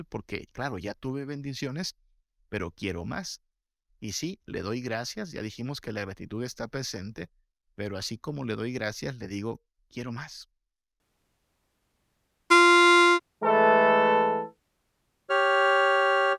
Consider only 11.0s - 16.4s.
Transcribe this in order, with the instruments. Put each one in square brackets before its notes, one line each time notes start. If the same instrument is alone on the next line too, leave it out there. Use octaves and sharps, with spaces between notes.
[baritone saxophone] F4
[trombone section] E3 G#3 A3 A4 B4
[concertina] G4 C#5 F6